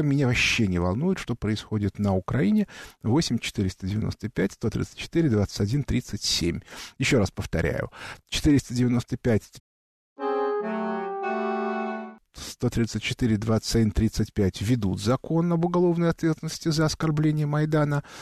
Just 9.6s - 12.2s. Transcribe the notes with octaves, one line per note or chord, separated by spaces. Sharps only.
C4 C#4 G#4
F#3 A3 G4
G3 A3 E4 F#4